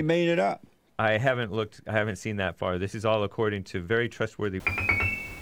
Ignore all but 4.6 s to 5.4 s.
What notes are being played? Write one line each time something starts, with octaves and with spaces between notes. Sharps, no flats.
D7
D#7
C#7
E7